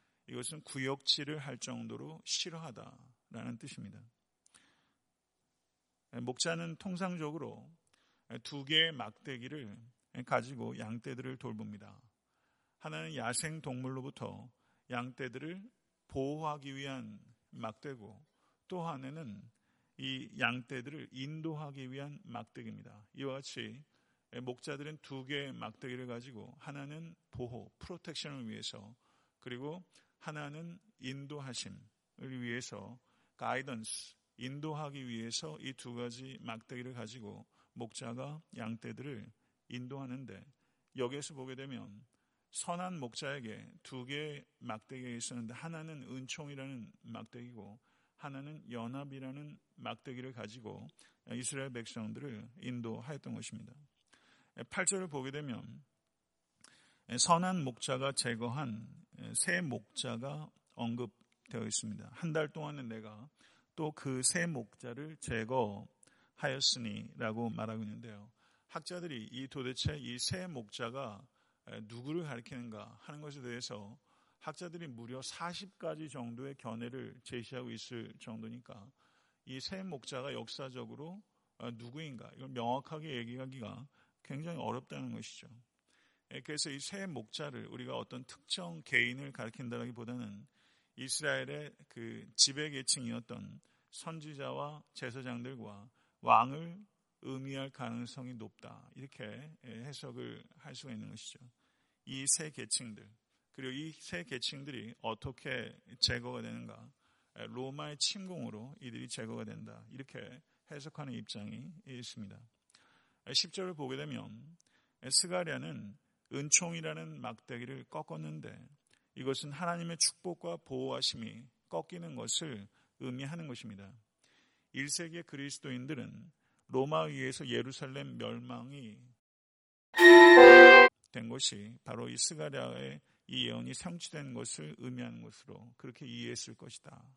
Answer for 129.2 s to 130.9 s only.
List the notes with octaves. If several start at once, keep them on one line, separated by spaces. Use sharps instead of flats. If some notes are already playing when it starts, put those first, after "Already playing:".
E4 F4 A5 A#6
B3 G4 C5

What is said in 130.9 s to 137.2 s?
된 것이 바로 이 스가랴의 이 예언이 성취된 것을 의미하는 것으로 그렇게 이해했을 것이다.